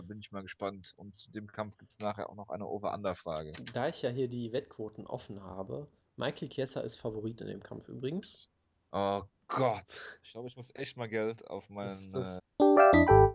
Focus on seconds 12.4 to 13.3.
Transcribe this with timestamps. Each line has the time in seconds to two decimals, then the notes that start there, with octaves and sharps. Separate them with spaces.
12.60 D4 G4
12.76 G4 D5 E5 F5 G5 E6
12.93 F2 D4 E4 D#5 B6
13.07 G#1 G4 A4 G5 B5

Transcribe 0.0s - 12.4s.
bin ich mal gespannt. Und zu dem Kampf gibt es nachher auch noch eine Over-Under-Frage. Da ich ja hier die Wettquoten offen habe, Michael Chiesa ist Favorit in dem Kampf übrigens. Oh Gott. Ich glaube, ich muss echt mal Geld auf meinen. Das, das